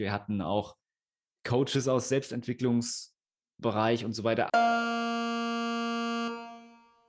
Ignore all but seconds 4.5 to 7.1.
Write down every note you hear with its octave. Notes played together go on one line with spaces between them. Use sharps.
A#3 F5